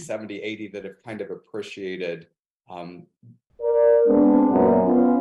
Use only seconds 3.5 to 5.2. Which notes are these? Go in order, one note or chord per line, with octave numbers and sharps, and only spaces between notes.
A#4 D5
G#3 B3 C4 D4
F#2 A#2 F#3 B3
B3 C#4 F4 C5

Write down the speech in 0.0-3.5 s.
mm-hmm. 70, 80 that have kind of appreciated um,